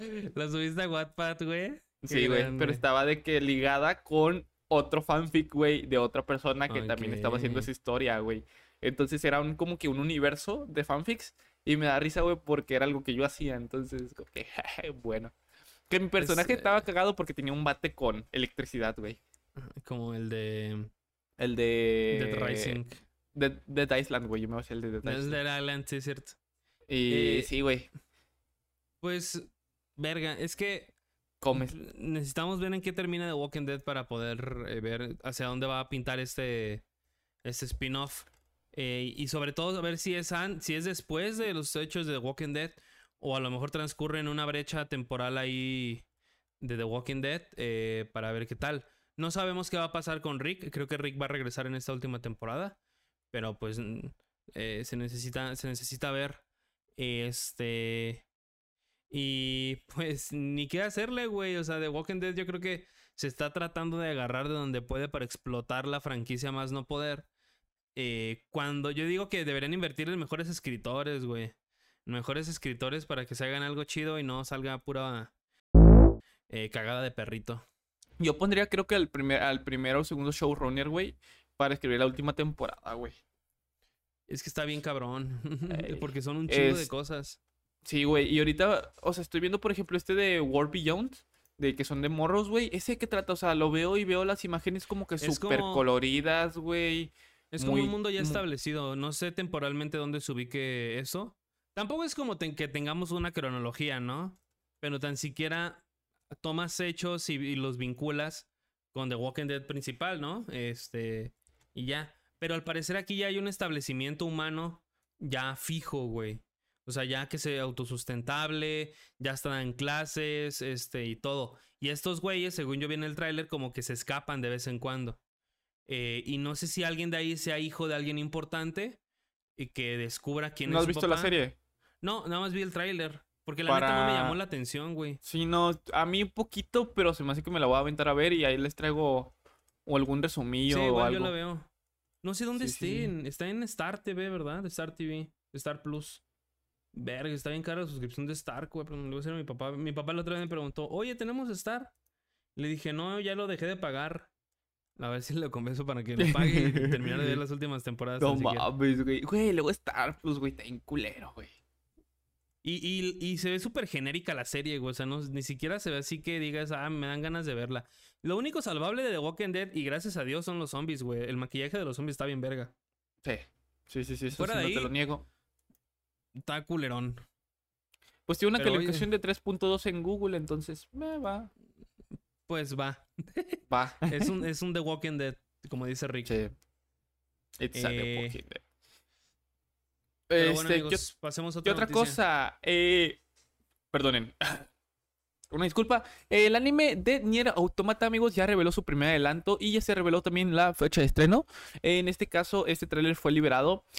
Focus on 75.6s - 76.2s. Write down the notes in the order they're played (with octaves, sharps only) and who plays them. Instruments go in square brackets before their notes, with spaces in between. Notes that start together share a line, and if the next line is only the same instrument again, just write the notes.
[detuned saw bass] A1